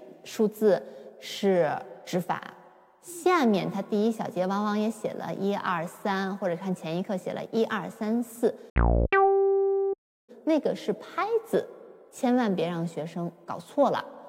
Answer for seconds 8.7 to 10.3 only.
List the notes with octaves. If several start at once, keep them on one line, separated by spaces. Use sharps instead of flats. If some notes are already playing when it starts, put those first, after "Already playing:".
A#1
G4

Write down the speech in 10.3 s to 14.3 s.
那个是拍子，千万别让学生搞错了，